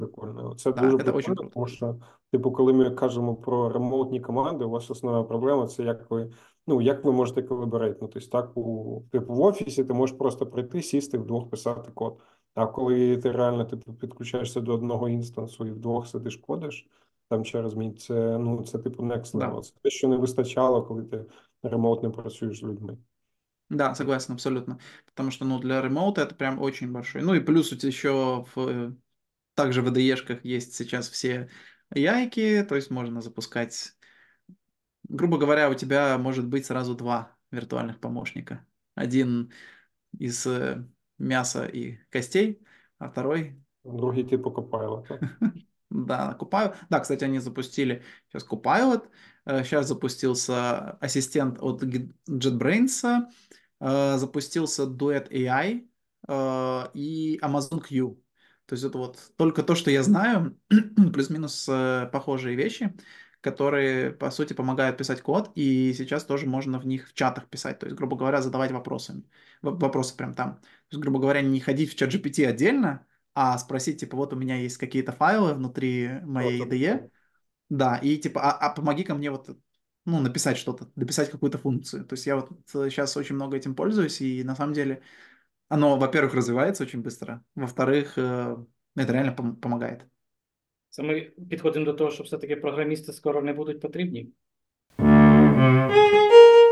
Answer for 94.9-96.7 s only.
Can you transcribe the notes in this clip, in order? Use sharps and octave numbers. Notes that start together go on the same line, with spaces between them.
D2
C3
G#4
A#4